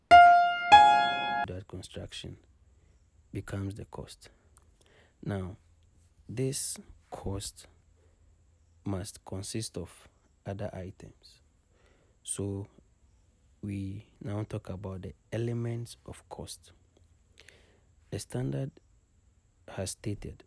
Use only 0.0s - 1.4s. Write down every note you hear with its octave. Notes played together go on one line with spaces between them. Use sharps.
F5
G#5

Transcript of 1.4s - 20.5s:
that construction becomes the cost. Now, this cost must consist of other items. So, we now talk about the elements of cost. The standard has stated